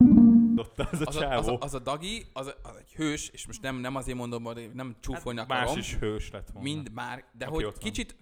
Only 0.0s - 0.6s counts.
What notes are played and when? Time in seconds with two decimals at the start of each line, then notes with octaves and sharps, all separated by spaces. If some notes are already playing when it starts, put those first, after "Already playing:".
0.01 B3
0.06 D4
0.12 G#3
0.17 A#3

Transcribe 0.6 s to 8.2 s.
ott az a Az a, az, csávó. a, az a Dagi, az, az egy hős, és most nem, nem azért mondom, hogy nem csúfolni hát akarom. más is hős lett volna. Mind már, de Aki hogy kicsit,